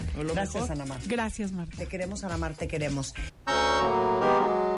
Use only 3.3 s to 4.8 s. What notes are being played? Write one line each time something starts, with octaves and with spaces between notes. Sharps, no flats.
D2 C#4 A#5 C#6 E6 G6
A2 F#3 A#3
D#3 G#3 A#3 B3 G4 A#4
F#3 G#3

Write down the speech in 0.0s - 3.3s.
O lo Gracias, mejor. Ana Mar. Gracias, Marta. Te queremos, Ana Mar, te queremos.